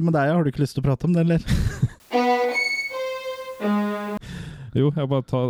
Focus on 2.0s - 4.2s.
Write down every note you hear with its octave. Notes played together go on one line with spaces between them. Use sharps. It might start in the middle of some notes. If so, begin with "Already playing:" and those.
B3
C#7
C5
G#3